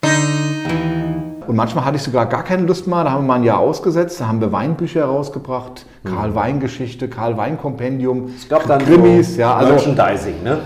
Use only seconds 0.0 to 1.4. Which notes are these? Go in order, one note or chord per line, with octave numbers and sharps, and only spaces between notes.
D3 D#4
D#2 E3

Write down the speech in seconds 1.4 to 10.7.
Und manchmal hatte ich sogar gar keine Lust mehr, da haben wir mal ein Jahr ausgesetzt, da haben wir Weinbücher rausgebracht, Karl Wein Geschichte, Karl Wein Kompendium, es gab dann Krimis, so ja, also Merchandising, ne?